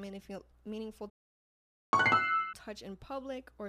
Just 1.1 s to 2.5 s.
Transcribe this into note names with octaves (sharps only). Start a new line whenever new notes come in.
C#6
F#6
C7
E6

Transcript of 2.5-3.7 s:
touch in public, or